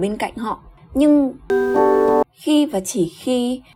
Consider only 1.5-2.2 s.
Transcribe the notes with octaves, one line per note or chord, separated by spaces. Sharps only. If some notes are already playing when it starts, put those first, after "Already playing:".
Already playing: B3 G4
D4 F#4 A4
B3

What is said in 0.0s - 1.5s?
bên cạnh họ. Nhưng